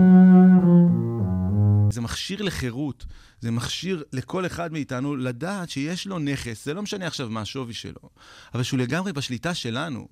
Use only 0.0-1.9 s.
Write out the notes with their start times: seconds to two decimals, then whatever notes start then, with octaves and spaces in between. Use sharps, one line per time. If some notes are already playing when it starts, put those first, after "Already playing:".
Already playing: F#3
0.63 F3
0.92 A#2
1.22 F#2
1.51 G#2